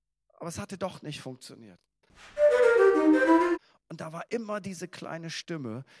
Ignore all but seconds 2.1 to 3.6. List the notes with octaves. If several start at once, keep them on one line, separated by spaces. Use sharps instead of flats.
D5
B4
A#4
G4
D#4
C5
E4
F4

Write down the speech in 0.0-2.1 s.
Aber es hatte doch nicht funktioniert.